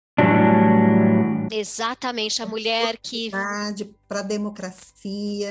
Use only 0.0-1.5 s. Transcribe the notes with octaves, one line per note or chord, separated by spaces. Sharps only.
A2 E3 F#3 G3 D4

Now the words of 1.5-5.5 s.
Exatamente, a mulher que. Para a democracia.